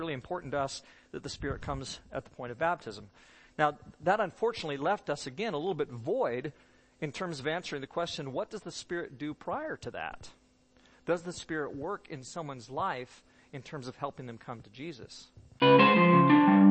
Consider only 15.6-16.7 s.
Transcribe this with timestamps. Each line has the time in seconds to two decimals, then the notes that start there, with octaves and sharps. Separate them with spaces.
15.62 C#3 B4
15.79 G#3 C5
15.96 F3
16.13 C#3
16.30 D4
16.47 G3